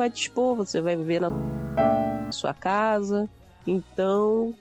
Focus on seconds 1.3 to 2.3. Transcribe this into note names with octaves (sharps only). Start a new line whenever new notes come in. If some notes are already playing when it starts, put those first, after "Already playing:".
Already playing: C#2 C#3 E3 A3
A#2 A3 D4 E5 G5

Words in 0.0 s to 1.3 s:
vai te expor, você vai ver na